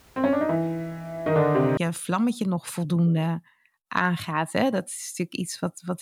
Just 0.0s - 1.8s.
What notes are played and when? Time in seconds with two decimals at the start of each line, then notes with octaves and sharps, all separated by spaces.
0.16 C4
0.24 C#4
0.33 D4
0.41 D#4
0.49 E3 E4
1.26 D#3 D#4
1.35 D3 D4
1.55 C3 C4